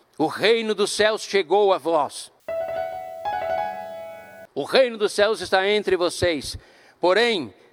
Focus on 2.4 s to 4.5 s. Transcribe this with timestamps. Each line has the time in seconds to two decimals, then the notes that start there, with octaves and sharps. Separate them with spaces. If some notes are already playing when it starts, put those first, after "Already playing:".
2.48 E5
2.60 F#5
2.68 E5
2.76 F#5
2.92 F#5
3.25 G#5
3.33 F#5
3.42 E5
3.50 F#5
3.58 G#5